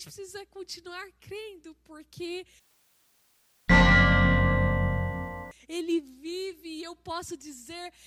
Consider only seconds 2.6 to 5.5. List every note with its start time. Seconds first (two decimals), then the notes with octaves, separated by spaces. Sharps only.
3.69 F#1 F2 A#3 C4 D4 B6